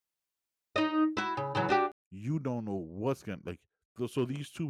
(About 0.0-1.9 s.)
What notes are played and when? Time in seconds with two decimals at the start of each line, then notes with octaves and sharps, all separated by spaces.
0.76 D#4 D#5
1.17 E4 F#4
1.37 C#3
1.55 C#3 E3 F#3
1.69 D4 F#4 G4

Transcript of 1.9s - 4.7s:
you don't know what's gonna like. So these two